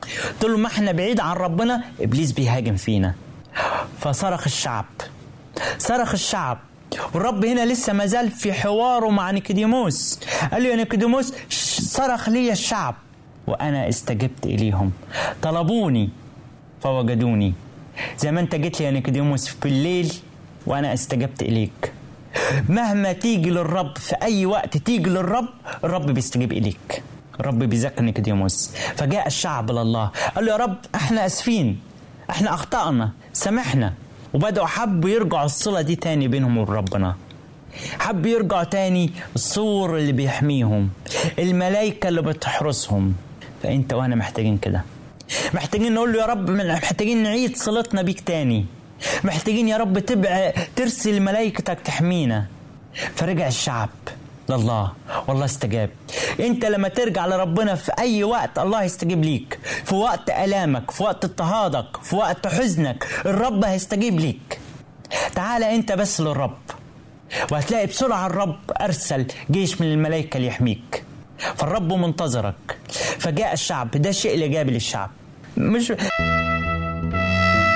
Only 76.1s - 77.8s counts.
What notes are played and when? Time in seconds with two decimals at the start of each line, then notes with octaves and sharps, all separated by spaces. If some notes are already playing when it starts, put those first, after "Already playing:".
Already playing: E5
76.19 E2
76.66 E2
77.03 E2
77.13 F#2 E5
77.54 A2